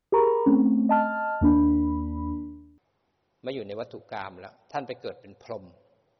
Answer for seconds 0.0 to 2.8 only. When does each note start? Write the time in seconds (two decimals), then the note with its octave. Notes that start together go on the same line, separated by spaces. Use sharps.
0.12 G4 G#4 A#4 A#5 B5 C#6
0.46 A3 C4 C#4
0.89 D#5 A5 F6
1.41 D#2 A#3 D4 B5